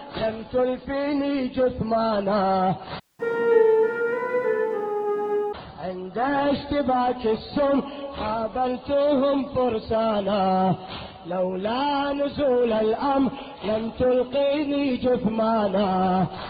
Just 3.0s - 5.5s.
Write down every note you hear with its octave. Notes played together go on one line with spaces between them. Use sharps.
A#4
A4
A#4
B4
A4
G#4
G#4